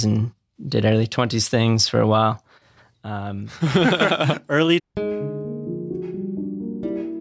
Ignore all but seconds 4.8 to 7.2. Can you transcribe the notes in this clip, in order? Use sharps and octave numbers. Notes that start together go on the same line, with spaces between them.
G#3 D#4
D3
A#3
F3
F#4
G3
D4
A#3
G3 E4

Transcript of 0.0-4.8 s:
and did early 20s things for a while. Um, Early